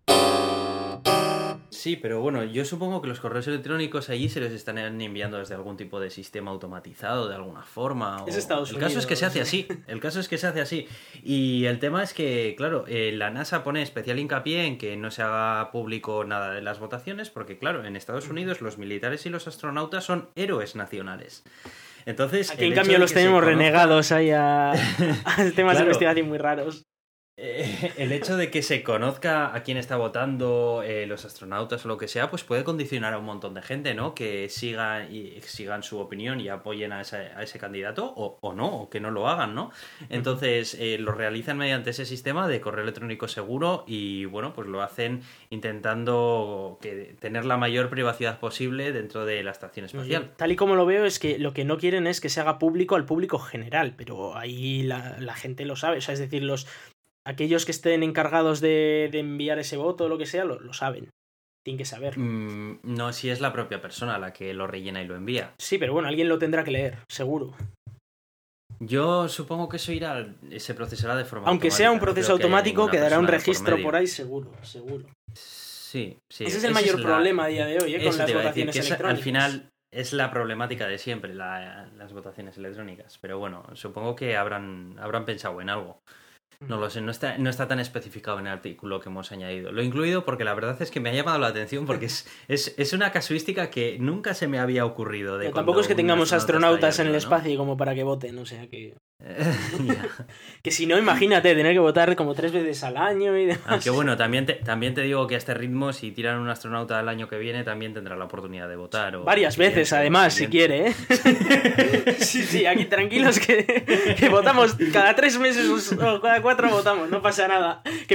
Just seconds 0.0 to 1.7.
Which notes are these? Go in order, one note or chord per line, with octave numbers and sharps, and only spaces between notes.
G2 C#3 F#3 G3 F4
D#3 F#3 G3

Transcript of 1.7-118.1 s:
sí, pero bueno, yo supongo que los correos electrónicos allí se les están enviando desde algún tipo de sistema automatizado, de alguna forma. Es Estados el caso es que se hace así. El caso es que se hace así. Y el tema es que, claro, eh, la NASA pone especial hincapié en que no se haga público nada de las votaciones, porque, claro, en Estados Unidos los militares y los astronautas son héroes nacionales. Entonces, Aquí en cambio los tenemos renegados ahí a, temas de investigación muy raros. Eh, el hecho de que se conozca a quién está votando eh, los astronautas o lo que sea, pues puede condicionar a un montón de gente, ¿no? Que sigan, y, sigan su opinión y apoyen a ese, candidato o, no, o que no lo hagan, ¿no? Entonces eh, lo realizan mediante ese sistema de correo electrónico seguro y bueno, pues lo hacen intentando que, tener la mayor privacidad posible dentro de la estación espacial. Tal y como lo veo es que lo que no quieren es que se haga público al público general, pero ahí la, la gente lo sabe, o sea, es decir, los aquellos que estén encargados de, de enviar ese voto o lo que sea, lo, lo saben. Tienen que saber. Mm, no, si es la propia persona la que lo rellena y lo envía. Sí, pero bueno, alguien lo tendrá que leer, seguro. Yo supongo que eso irá, se procesará de forma Aunque sea un proceso que automático, ninguna quedará un por registro por ahí, seguro, seguro. Sí, sí. Ese es el mayor problema a día de hoy, ¿eh? con las votaciones que esa, electrónicas. al final es la problemática de siempre, la- las votaciones electrónicas. Pero bueno, supongo que habrán, habrán pensado en algo. No lo sé, no está, no está tan especificado en el artículo que hemos añadido. Lo he incluido porque la verdad es que me ha llamado la atención porque es, es, es una casuística que nunca se me había ocurrido. De tampoco es que tengamos astronauta astronautas en el espacio como para que voten, o sea que... Que si no, imagínate, tener que votar como tres veces al año y demás. Aunque bueno, también te, también te digo que a este ritmo, si tiran un astronauta el año que viene, también tendrá la oportunidad de votar. O Varias veces, además, si quiere, ¿eh? sí, sí, aquí tranquilos que, que votamos cada tres meses o cada cuatro votamos, no pasa nada. Que